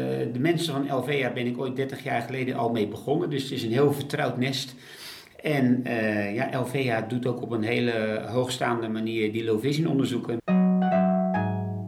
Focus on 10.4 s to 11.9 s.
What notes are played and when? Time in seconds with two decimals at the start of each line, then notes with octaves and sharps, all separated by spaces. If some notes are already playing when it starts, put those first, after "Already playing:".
10.48 F#3 D#5
10.82 F#5
10.91 F#3 E5
11.34 G#2 G#5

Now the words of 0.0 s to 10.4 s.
de mensen van LVA ben ik ooit 30 jaar geleden al mee begonnen. Dus het is een heel vertrouwd nest. En eh, ja, LVA doet ook op een hele hoogstaande manier die low vision onderzoeken